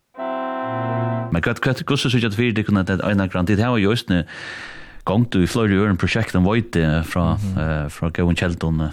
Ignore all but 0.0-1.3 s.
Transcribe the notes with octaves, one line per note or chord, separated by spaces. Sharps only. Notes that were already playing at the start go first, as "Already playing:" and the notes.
F#3 C4 E4 E5
A#2